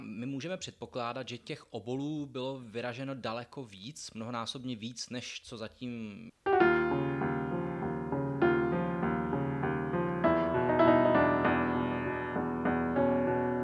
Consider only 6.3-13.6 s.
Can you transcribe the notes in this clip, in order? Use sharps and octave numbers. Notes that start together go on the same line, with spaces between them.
G4
F#4
D#2 F4
C#3
D#2
F3
D#2
C#3
D#2 F4
F3
D#2
C#3
D#2
F3
E2 E4
B2
D#4
E4
B2 D#4
D#4
E2 D4
E2
B2
B2
E2
E2
B2 C#4
B2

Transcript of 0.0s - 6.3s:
My můžeme předpokládat, že těch obolů bylo vyraženo daleko víc, mnohonásobně víc, než co zatím